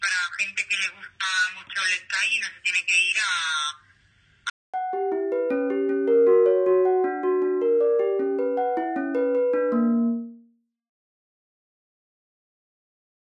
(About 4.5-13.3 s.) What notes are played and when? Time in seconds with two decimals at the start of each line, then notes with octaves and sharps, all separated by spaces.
4.74 F#5
4.93 G4
5.12 E4
5.32 B4
5.50 C#4
5.70 G4
5.89 C#4
6.08 A#4
6.27 F#4
6.46 C#5
6.66 F#4
6.85 F#5
7.04 D4
7.23 F#4
7.42 D4
7.62 A#4
7.81 D5
7.99 G4
8.19 C#4
8.39 B4
8.57 F#5
8.77 E4
8.96 C#4
9.15 B4
9.35 B4
9.53 D4
9.72 A#3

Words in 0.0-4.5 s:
para gente que le gusta mucho el sky y no se tiene que ir a,